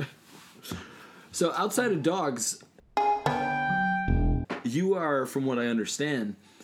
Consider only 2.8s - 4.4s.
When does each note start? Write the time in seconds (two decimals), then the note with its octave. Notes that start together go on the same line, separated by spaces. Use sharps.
2.97 G#4
3.26 D3 B3 C#5 G5
3.70 F#3
4.08 E1